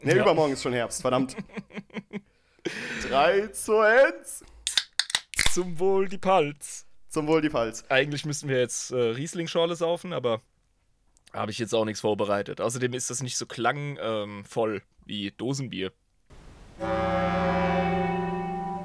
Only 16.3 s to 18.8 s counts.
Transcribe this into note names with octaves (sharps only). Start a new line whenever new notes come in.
D#2 A2 F3 G3 F#4 C#5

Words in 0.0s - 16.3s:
Ne, ja. übermorgen ist schon Herbst, verdammt. 3 zu 1. Zum Wohl die Palz. Zum Wohl die Palz. Eigentlich müssten wir jetzt äh, Riesling-Schorle saufen, aber habe ich jetzt auch nichts vorbereitet. Außerdem ist das nicht so klangvoll ähm, wie Dosenbier.